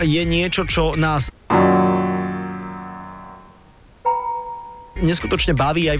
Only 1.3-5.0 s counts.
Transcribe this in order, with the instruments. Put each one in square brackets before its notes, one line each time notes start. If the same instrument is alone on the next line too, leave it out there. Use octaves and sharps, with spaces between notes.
[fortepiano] F#2 A#2 D#3 F#3
[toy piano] B4 G5 A#5 B5